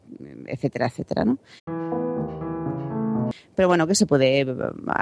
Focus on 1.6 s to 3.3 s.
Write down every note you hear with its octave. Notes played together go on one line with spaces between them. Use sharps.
E3
B3
D#2
E3
C#3
A3
B2